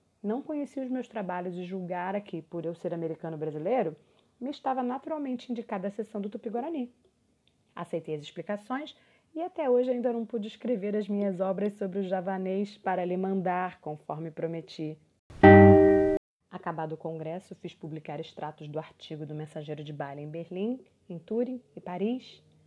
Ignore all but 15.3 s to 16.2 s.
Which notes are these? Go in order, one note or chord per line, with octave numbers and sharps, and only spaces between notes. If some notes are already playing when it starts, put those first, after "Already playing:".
G2 D#4 G4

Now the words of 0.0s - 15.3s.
Não conhecia os meus trabalhos e julgara que, por eu ser americano brasileiro, me estava naturalmente indicada a sessão do Tupi-Guarani. Aceitei as explicações e até hoje ainda não pude escrever as minhas obras sobre o javanês para lhe mandar, conforme prometi.